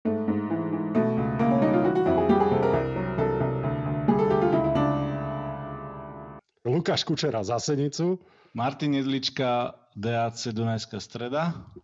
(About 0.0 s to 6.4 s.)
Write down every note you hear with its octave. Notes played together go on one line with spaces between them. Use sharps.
G#2 A3
G#2
E3
E3
B2 A3
C#2
C#2 A#3
C#4
G3 D#4
F4
E3 F#4
F#4
F2 E4
G#4
G3 G4
G#4
C3 A4
A#4
C2
F#3
C2 A4
C2
D2
D2
G3 G#4
A4
D2 G4
F4
C#2 E4
E4
C#2 D4